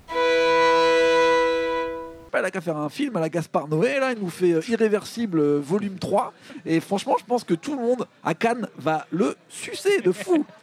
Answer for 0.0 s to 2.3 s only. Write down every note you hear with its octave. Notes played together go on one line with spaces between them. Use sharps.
E4 B4